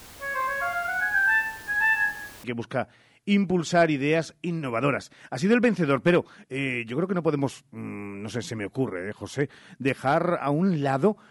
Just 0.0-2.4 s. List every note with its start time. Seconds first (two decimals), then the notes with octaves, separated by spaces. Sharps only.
0.21 C#5
0.35 C5
0.48 C#5
0.61 F5
0.74 F5
0.88 F#5
1.01 G#5
1.14 G5
1.28 A5
1.68 G#5
1.81 A5
1.95 G#5